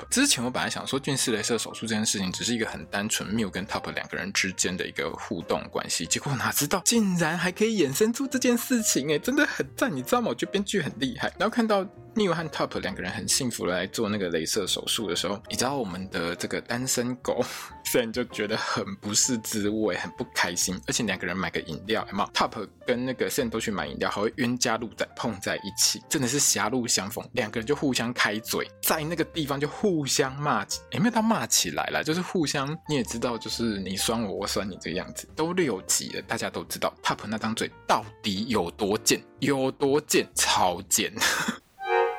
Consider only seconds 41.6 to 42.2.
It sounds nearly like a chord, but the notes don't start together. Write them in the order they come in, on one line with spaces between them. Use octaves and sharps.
G5 G#4 F#4 A#4 C5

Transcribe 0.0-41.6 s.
之前我本来想说，近视雷射手术这件事情只是一个很单纯 Mew 跟 Top 两个人之间的一个互动关系，结果哪知道竟然还可以衍生出这件事情，哎，真的很赞，你知道吗？我觉得编剧很厉害。然后看到 Mew 和 Top 两个人很幸福的来做那个雷射手术的时候，你知道我们的这个单身狗 Sam 就觉得很不是滋味，很不开心，而且两个人买个饮料，有没有？Top 跟那个 Sam 都去买饮料，还会冤家路窄碰在一起，真的是狭路相逢，两个人就互相开嘴，在那个地方就互相骂起，也没有到骂起来了，就是互相，你也知道，就是你酸我，我酸你这个样子，都六级了，大家都知道 Top 那张嘴到底有多贱，有多贱，超贱。